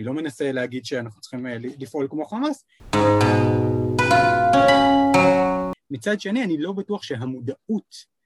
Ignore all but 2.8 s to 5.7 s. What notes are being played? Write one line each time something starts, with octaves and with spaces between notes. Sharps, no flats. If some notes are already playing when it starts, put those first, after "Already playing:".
G#2
B2
B4
F4
C#4
B5
F#3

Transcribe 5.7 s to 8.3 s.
מצד שני אני לא בטוח שהמודעות